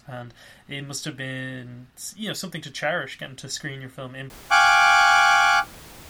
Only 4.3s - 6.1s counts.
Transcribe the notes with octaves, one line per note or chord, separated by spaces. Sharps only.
F5 G5 G#5 C#6 D6 F#6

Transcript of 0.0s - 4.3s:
And it must have been, you know, something to cherish getting to screen your film in